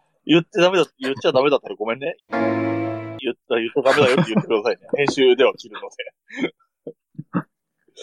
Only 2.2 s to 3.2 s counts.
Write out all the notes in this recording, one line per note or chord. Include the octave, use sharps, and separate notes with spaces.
A2 E3 A#3 C#4 E4 F4